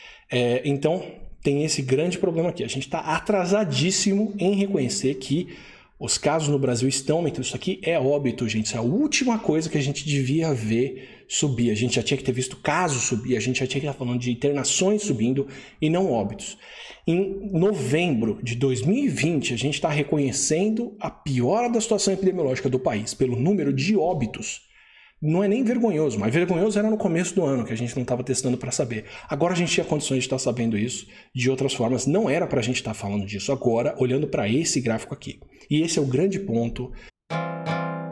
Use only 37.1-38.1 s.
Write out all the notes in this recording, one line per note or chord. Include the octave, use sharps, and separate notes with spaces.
E3 G3 C4 F4
E3 G3 C4 F4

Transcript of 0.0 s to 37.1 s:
É, então, tem esse grande problema aqui. A gente está atrasadíssimo em reconhecer que os casos no Brasil estão aumentando. Isso aqui é óbito, gente. Isso é a última coisa que a gente devia ver subir. A gente já tinha que ter visto casos subir, a gente já tinha que estar falando de internações subindo e não óbitos. Em novembro de 2020, a gente está reconhecendo a piora da situação epidemiológica do país pelo número de óbitos não é nem vergonhoso, mas vergonhoso era no começo do ano que a gente não estava testando para saber. Agora a gente tinha condições de estar sabendo isso de outras formas. Não era para a gente estar falando disso agora, olhando para esse gráfico aqui. E esse é o grande ponto